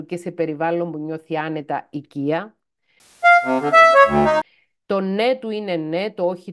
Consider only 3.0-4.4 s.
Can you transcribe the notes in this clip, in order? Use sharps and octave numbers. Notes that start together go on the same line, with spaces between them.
F5
C3
D3
E5
C#5
D2
D#4